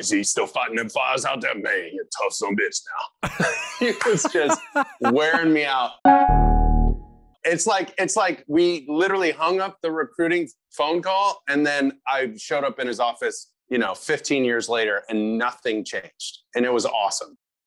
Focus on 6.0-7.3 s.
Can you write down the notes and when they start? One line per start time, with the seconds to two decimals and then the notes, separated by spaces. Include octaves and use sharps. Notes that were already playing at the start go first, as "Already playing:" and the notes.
6.05 C#4 F#5 G#5
6.29 D#1